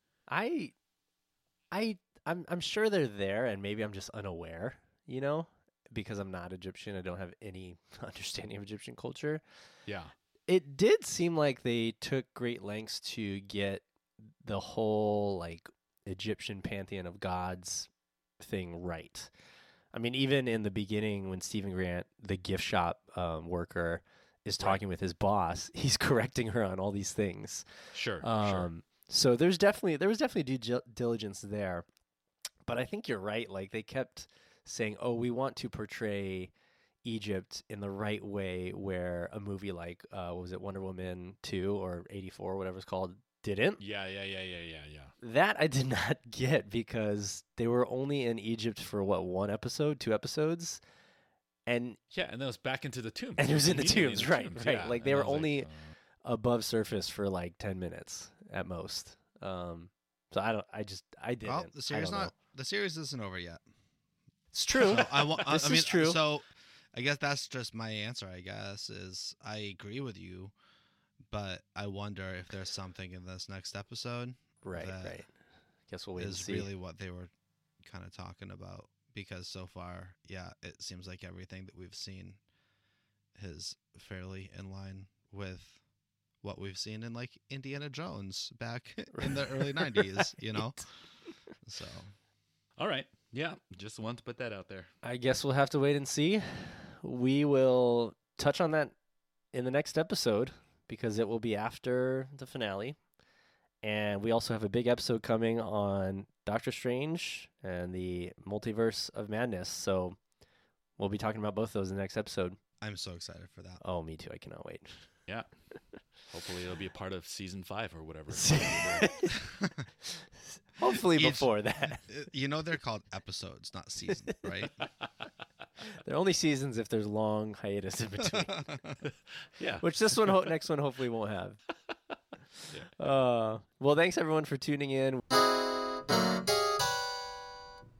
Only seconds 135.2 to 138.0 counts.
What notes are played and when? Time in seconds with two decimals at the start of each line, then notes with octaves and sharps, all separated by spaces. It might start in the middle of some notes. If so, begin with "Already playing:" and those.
135.31 C4 E4 F#4 G#4 D5 D#5
136.09 D3 F#3 A3 A#3 A#4 D5
136.47 G4 G#4 C#5 D#5 F5 C#6
136.80 B4 C#5 D5 F#5 G5 A5